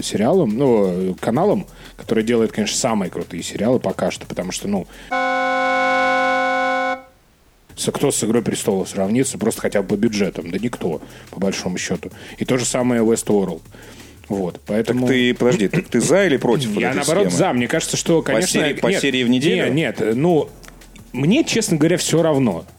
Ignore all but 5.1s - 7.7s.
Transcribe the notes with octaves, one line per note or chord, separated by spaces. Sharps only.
C4 F#5